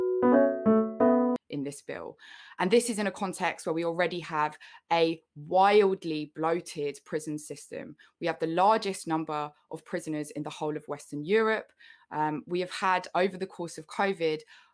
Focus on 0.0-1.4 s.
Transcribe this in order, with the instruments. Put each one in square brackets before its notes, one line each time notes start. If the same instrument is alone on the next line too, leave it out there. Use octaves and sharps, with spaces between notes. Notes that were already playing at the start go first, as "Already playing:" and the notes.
Already playing: [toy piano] F#4 B4
[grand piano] B3
[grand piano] C#4 [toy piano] A4 C#5 E5 C#6
[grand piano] A3
[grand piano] B3 [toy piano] C#4 A4 E5 C#6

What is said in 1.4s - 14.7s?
in this bill. And this is in a context where we already have a wildly bloated prison system. We have the largest number of prisoners in the whole of Western Europe. Um, we have had, over the course of COVID,